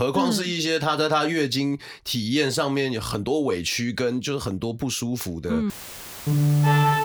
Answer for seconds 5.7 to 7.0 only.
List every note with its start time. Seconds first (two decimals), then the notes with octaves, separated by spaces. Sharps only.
6.27 D3
6.65 A4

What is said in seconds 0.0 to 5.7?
何况是一些她在她月经体验上面有很多委屈跟就是很多不舒服的